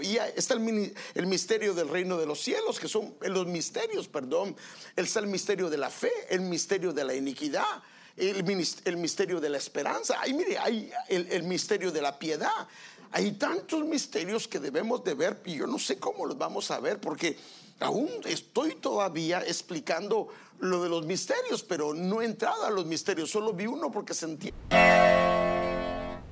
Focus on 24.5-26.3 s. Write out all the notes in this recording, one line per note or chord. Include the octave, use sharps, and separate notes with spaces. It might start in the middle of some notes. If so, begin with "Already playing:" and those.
F2 A3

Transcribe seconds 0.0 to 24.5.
Y está el, misterio del reino de los cielos, que son los misterios, perdón. Está el misterio de la fe, el misterio de la iniquidad, el, misterio de la esperanza. Ay, mire, hay el, misterio de la piedad. Hay tantos misterios que debemos de ver y yo no sé cómo los vamos a ver porque aún estoy todavía explicando lo de los misterios, pero no he a los misterios, solo vi uno porque sentí